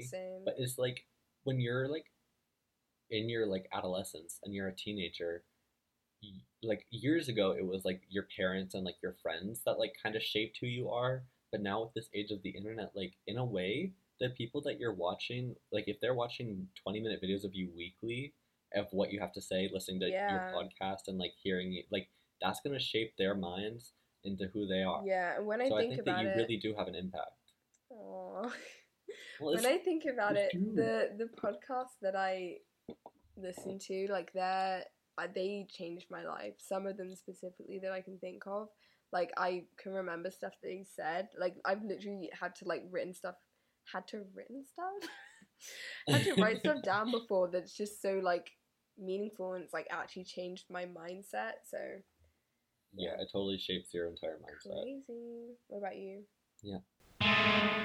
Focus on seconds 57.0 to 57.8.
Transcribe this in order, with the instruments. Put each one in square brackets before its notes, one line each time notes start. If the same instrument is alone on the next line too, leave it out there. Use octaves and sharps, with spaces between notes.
[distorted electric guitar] G#3 A3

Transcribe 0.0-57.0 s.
Same. But it's like when you're like in your like adolescence and you're a teenager, y- like years ago it was like your parents and like your friends that like kind of shaped who you are. But now with this age of the internet, like in a way, the people that you're watching, like if they're watching 20 minute videos of you weekly of what you have to say, listening to Yeah. your podcast and like hearing you, like that's gonna shape their minds into who they are. yeah, and when I so think, I think about that you it, really do have an impact. Aw. Well, when I think about it, true. the the podcasts that I listen to, like they're uh, they changed my life. Some of them specifically that I can think of, Like I can remember stuff that he said. Like I've literally had to like written stuff, had to written stuff, had to write stuff down before that's just so like meaningful and it's like actually changed my mindset. So yeah, it totally shapes your entire mindset. crazy. What about you?